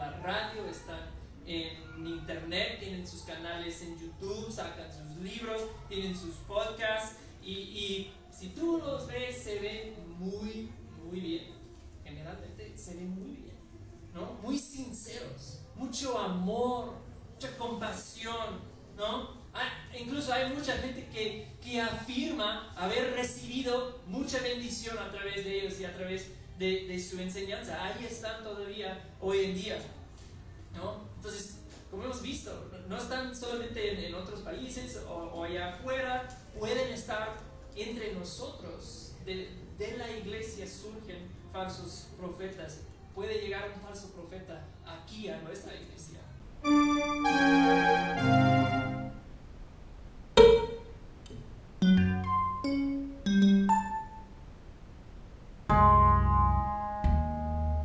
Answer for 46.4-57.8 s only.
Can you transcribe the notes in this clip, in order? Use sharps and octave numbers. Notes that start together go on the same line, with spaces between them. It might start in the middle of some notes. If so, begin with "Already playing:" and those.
D4 D6
F3 C#4 A#4 G5 G#5
G#2 C3 C4 F5
A#4
F#3
F#2
C6
C#4
G3
G3
A5
C2 F#2 G#3
D#2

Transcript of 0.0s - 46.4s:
la radio, están en internet, tienen sus canales en YouTube, sacan sus libros, tienen sus podcasts y, si tú los ves se ven muy, muy bien. Generalmente se ven muy bien, ¿no? Muy sinceros, mucho amor, mucha compasión, ¿no? Ah, incluso hay mucha gente que, que, afirma haber recibido mucha bendición a través de ellos y a través de, su enseñanza. Ahí están todavía hoy en día, ¿no? Entonces, como hemos visto, no están solamente en, otros países o, allá afuera, pueden estar entre nosotros. De la iglesia surgen falsos profetas. Puede llegar un falso profeta aquí a nuestra iglesia.